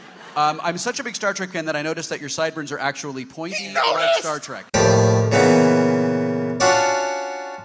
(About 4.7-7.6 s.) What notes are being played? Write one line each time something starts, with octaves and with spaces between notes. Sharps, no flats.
D#2 A2 F3 G4 D5 G5
A#2 C#3 E3 A#3 B3 D#4
C#4 D4 F4 F#4 C#5 D5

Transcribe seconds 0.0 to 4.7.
Um, I'm such a big Star Trek fan that I noticed that your sideburns are actually pointy like Star Trek.